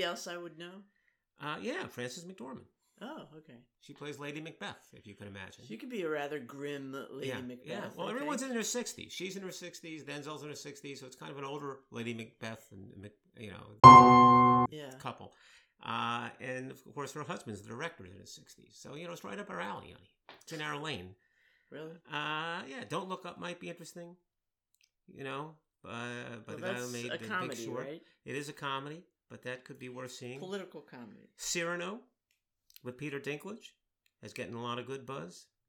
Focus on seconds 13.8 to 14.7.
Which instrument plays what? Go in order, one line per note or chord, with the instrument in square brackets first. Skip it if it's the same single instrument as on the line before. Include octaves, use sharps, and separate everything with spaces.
[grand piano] B2 C6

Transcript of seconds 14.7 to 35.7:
Yeah. couple. Uh, and of course, her husband's the director in his sixties, so you know it's right up our alley, honey. It's in our lane. really. Uh, yeah. Don't look up might be interesting. You know, uh, by Well, the guy who made a the comedy, Big Short. right? It is a comedy, but that could be worth seeing. Political comedy. Cyrano with Peter Dinklage is getting a lot of good buzz.